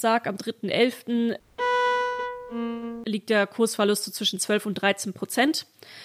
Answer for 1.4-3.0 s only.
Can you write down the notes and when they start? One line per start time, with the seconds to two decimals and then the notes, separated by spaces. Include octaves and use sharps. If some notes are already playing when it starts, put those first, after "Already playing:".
1.59 B4
2.50 A#3